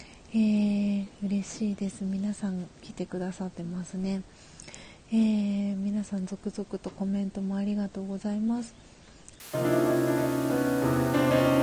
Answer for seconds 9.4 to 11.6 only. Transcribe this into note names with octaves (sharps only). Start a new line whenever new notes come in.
C3 F3 A#3 D#4 F4
D4 E4
C#4 D#4
D4 E4
D4
C#4 D#4
B3 C#4
E2 C3 E3
C4 D4
C#4 D#4